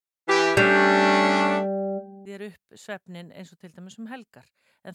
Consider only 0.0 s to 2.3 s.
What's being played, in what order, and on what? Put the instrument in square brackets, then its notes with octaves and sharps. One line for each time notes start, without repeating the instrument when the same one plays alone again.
[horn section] E3 G4
[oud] G3 [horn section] A3 C#4 D4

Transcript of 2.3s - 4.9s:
þér upp svefnin eins og til dæmis um helgar en